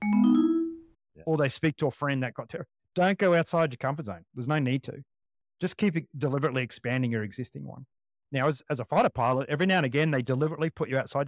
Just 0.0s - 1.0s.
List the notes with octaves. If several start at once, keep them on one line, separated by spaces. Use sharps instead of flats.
G#3
B3
D#4
E4